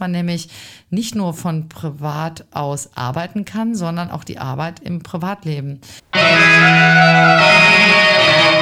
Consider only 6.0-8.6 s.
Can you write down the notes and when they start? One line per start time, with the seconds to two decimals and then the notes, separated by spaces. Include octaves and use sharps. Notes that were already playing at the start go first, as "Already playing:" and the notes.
6.15 F#3 D#5
6.22 E3 E5
6.35 G#4
6.48 G#4
6.62 F#5
6.94 F#5
7.00 E5
7.14 F#5
7.27 E5
7.40 F#3 D#5
7.48 G#3
7.57 F#3
7.65 G#3
7.73 F#3
7.81 G#3
7.90 F#3
8.19 E3
8.29 D#3
8.39 E3